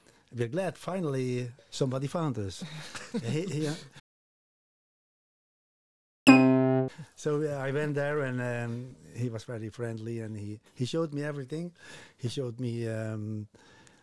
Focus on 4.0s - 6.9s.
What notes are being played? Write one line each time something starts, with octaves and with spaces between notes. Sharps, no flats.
C3 C4 D#7